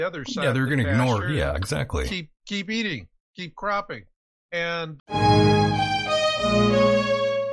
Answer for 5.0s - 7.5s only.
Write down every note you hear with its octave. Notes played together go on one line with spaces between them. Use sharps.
A#1 G#2 D#3 G#3 G#5
G5
D#5
A#1 A#2 G#3 D#5
C#5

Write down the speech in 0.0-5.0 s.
other side. Yeah, they're going to ignore. Yeah, exactly. Keep keep eating, keep cropping, and